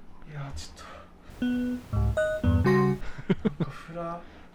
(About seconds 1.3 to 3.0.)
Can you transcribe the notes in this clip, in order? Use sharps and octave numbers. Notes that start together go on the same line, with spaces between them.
B3
C2 G#2
D#5 F#6
E2 G2 B3
C#3 G3 F#4 C6 A#6